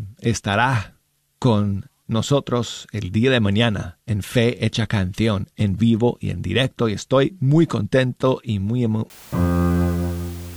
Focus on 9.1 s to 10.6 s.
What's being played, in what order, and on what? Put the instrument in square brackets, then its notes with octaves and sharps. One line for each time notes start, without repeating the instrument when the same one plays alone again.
[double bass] F2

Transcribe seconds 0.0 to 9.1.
estará con nosotros el día de mañana en Fe Hecha Canción, en vivo y en directo. Y estoy muy contento y muy